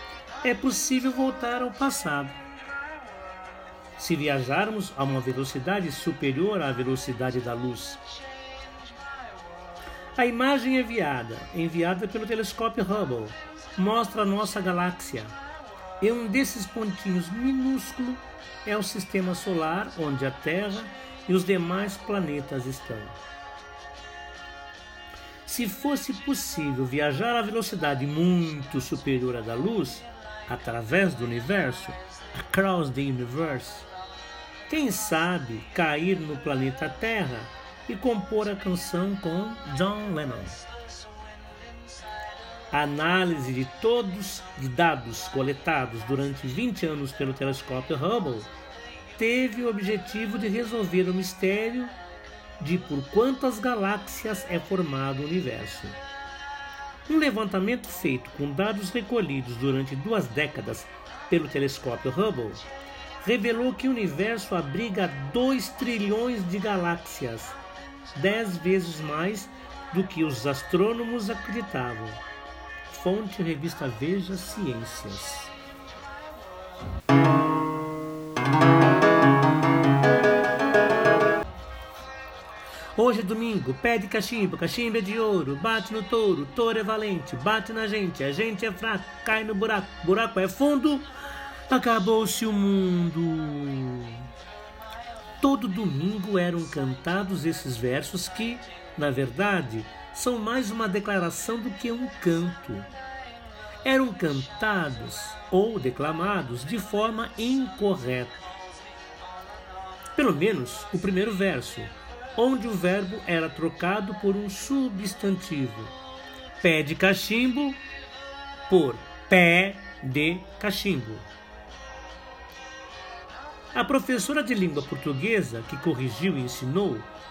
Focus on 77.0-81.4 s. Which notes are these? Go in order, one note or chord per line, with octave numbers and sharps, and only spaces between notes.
C#3 E3
D#3
B2
C#3
D#3
C#3 E3
D#3 F#3
E3 G#3
C#3
D#3
C#3 E3
C#3
G#3 B3
G#3 B3
G#3 B3
A3 C#4
G#3 B3
F#3 A3
E3 G#3
E3 G#3